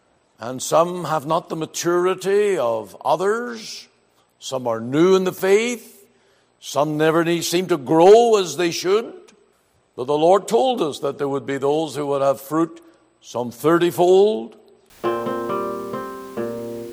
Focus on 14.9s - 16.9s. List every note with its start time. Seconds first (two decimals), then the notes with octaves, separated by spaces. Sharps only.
15.04 A#2 C4
15.26 C4
15.49 G3
15.93 C4
16.37 A#2